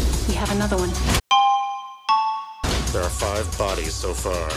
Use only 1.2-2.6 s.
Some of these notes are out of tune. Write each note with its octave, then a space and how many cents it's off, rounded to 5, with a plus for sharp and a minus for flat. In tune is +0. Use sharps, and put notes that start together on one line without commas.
G5 +40 C6 +0
A5 +0 C#6 +0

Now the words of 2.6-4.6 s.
There are five bodies so far.